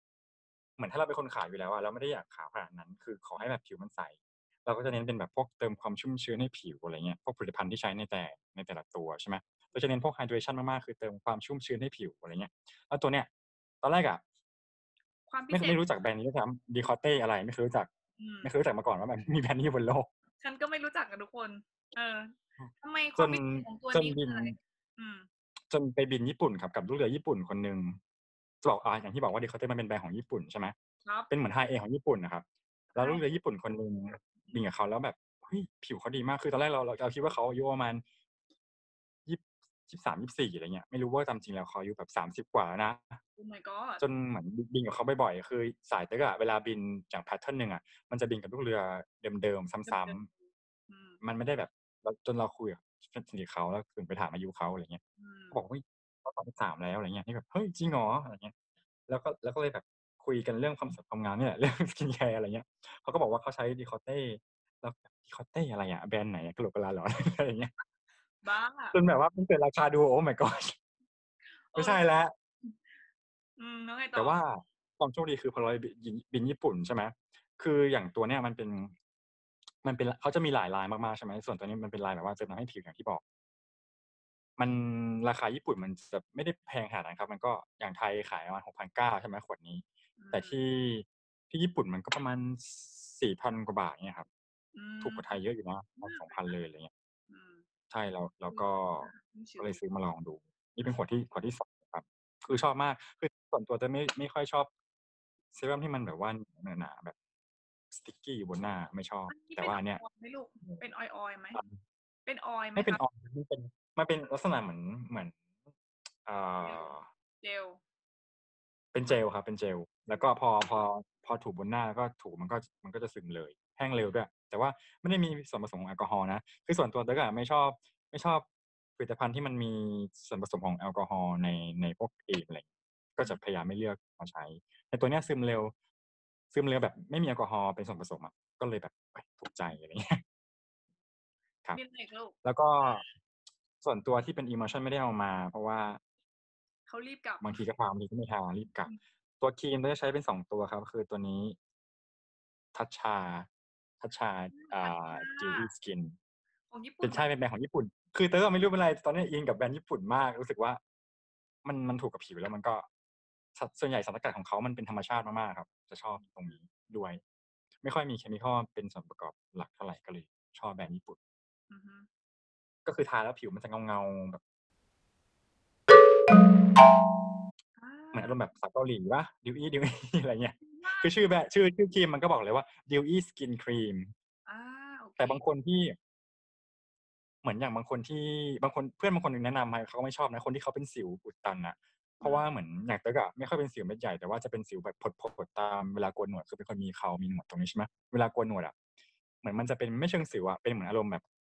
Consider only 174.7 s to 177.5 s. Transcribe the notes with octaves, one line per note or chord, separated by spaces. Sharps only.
G#4 A4 B4 C#5 D6
F#3 G#3 F5
E5 G5 G#5 A#5 C6